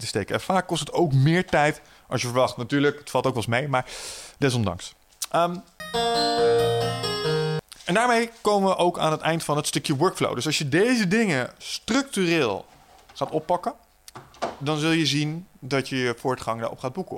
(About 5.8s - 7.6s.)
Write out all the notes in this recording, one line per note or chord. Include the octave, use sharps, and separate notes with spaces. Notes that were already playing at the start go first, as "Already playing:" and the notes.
Already playing: D#5
A#3
D4
A#2
D#5
C4
G#4
D#3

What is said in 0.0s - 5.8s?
te steken. En vaak kost het ook meer tijd als je verwacht. Natuurlijk, het valt ook wel eens mee, maar desondanks. Ehm,